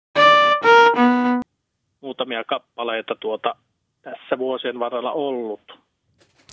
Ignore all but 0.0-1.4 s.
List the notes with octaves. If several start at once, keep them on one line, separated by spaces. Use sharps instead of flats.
D5
A#4
B3